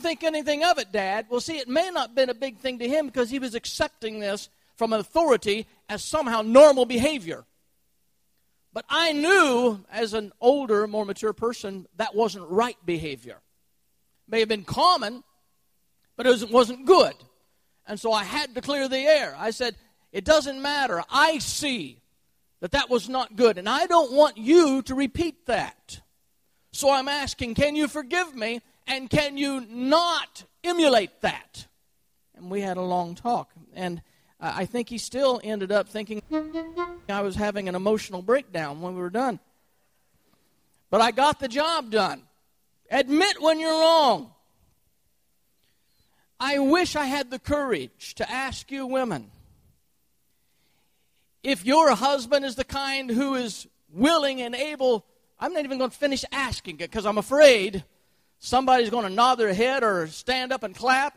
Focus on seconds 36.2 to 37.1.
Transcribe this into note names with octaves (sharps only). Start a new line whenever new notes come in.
D#4
E4
F4